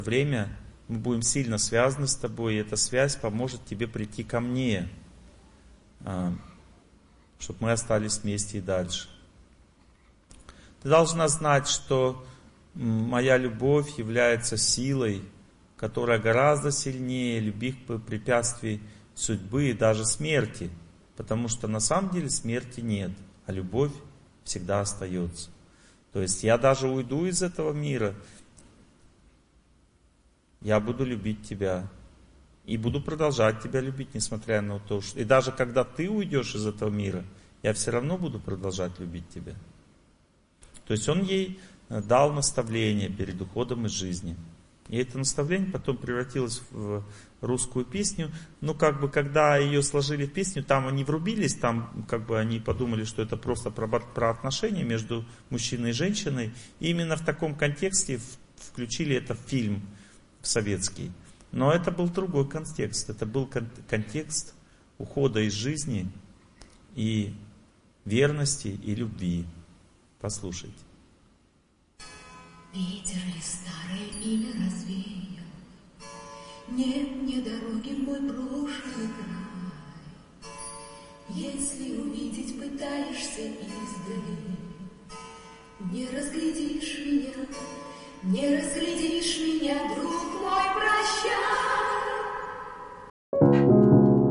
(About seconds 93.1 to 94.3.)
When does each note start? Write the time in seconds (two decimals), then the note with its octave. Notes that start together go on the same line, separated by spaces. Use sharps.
93.33 C#5
93.41 C#2 B4
93.67 B2 G#3
93.92 C#2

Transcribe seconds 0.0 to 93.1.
время мы будем сильно связаны с тобой, и эта связь поможет тебе прийти ко мне, а, чтобы мы остались вместе и дальше. Ты должна знать, что моя любовь является силой, которая гораздо сильнее любых препятствий судьбы и даже смерти. Потому что на самом деле смерти нет, а любовь всегда остается. То есть я даже уйду из этого мира, я буду любить тебя. И буду продолжать тебя любить, несмотря на то, что... И даже когда ты уйдешь из этого мира, я все равно буду продолжать любить тебя. То есть он ей дал наставление перед уходом из жизни. И это наставление потом превратилось в русскую песню. Ну, как бы, когда ее сложили в песню, там они врубились, там, как бы, они подумали, что это просто про, про отношения между мужчиной и женщиной. И именно в таком контексте включили это в фильм в советский. Но это был другой контекст. Это был контекст ухода из жизни и верности и любви. Послушайте. Ветер ли старый или развеян, Нет мне дороги в мой брошенный край. Если увидеть пытаешься издали, Не разглядишь меня, не разглядишь меня, друг мой, прощай.